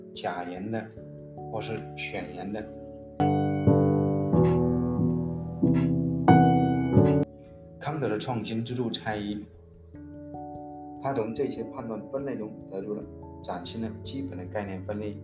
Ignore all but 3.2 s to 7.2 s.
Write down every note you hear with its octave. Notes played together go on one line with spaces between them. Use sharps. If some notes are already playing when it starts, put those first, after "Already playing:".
Already playing: G2 D3 F#5
G2 D3
E2 B2
E2 B2
E2 C3 E3
E2 C3 E3 F#5
F#2 D3